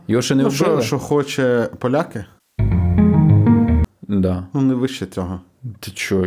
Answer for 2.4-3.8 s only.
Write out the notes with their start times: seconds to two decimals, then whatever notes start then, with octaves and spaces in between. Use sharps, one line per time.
2.59 G#1
2.71 F2
2.98 G#3
3.14 D#3
3.29 G#2
3.46 A#3
3.68 D#2